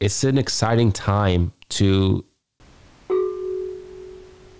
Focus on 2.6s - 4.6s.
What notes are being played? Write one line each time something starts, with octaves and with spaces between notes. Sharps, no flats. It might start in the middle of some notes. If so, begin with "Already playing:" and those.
F#4 G#4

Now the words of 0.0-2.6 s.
it's an exciting time to